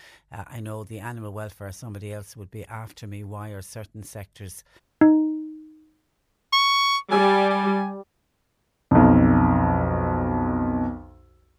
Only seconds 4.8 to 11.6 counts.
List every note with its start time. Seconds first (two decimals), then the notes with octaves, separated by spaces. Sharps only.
5.01 D#4
6.53 C#6
7.11 G3 G#5
7.50 G#5
8.91 B1 F2